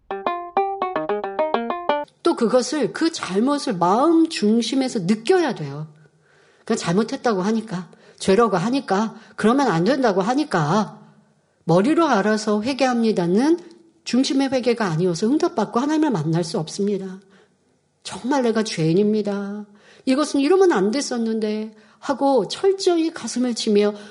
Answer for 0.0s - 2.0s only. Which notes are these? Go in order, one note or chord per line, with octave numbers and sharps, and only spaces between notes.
G3
F4
G4
F#4
D#3
G#3
G3
D#4
A#3
F4
D4